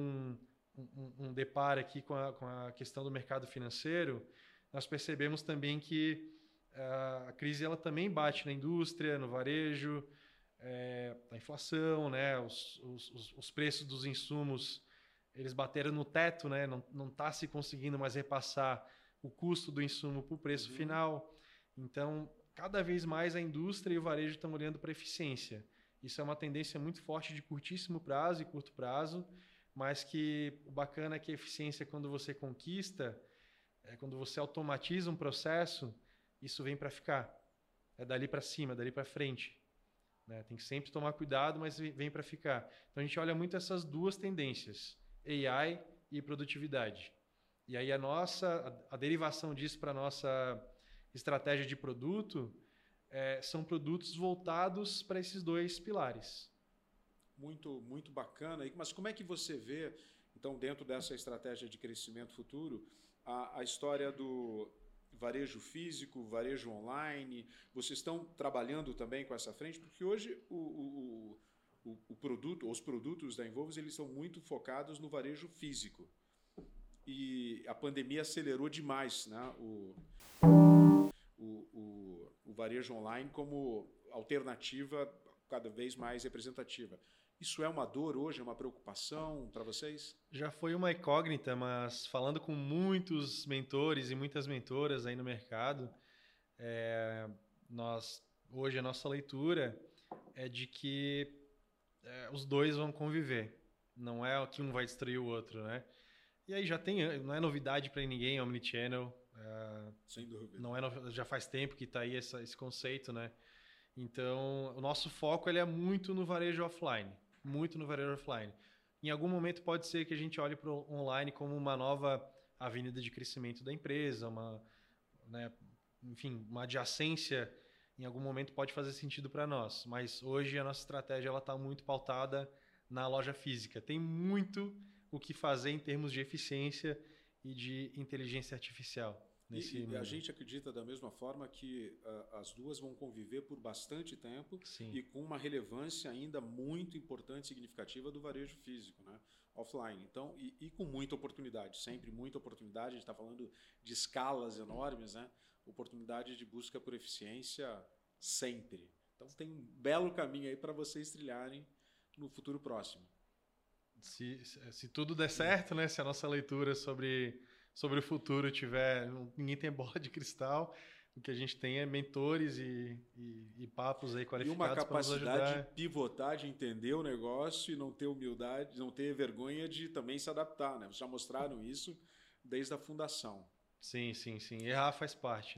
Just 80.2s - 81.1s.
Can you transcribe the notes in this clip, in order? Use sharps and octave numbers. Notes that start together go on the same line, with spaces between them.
D#3 E3 G3 D4